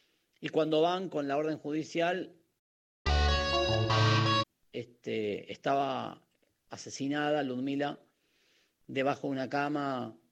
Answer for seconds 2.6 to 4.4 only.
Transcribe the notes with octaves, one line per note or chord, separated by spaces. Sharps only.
D2 G4 F#5
C#5
F4
A2
A2 C#3 D#4
C#5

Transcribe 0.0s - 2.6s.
Y cuando van con la orden judicial,